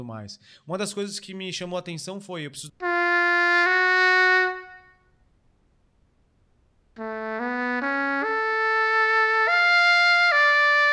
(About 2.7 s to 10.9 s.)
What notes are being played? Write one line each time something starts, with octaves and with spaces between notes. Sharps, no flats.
F4
F#4
A3
B3
C#4
A4
F5
D5